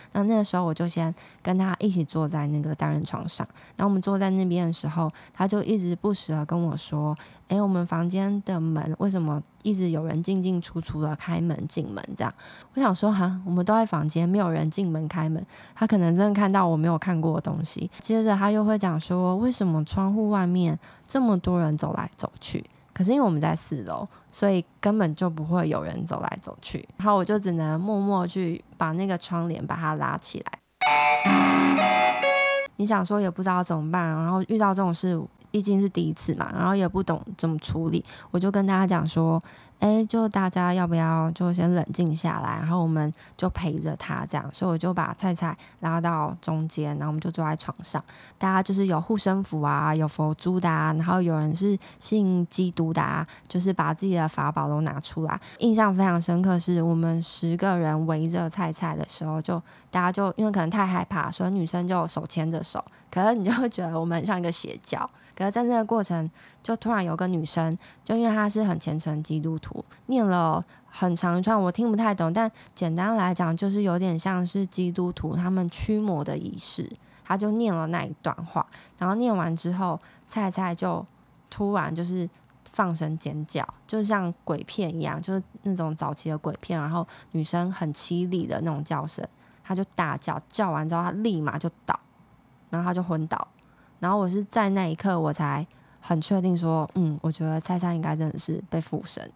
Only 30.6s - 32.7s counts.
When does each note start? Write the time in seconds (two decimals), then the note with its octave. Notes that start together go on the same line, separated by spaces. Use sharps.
30.82 F#5 A5
31.26 G3 C#4
31.78 D#5 F#5
32.23 C#5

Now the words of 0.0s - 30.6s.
那那个时候我就先跟他一起坐在那个单人床上，然后我们坐在那边的时候，他就一直不时的跟我说。哎，我们房间的门为什么一直有人进进出出的开门进门这样？我想说哈，我们都在房间，没有人进门开门，他可能真的看到我没有看过的东西。接着他又会讲说，为什么窗户外面这么多人走来走去？可是因为我们在四楼，所以根本就不会有人走来走去。然后我就只能默默去把那个窗帘把它拉起来。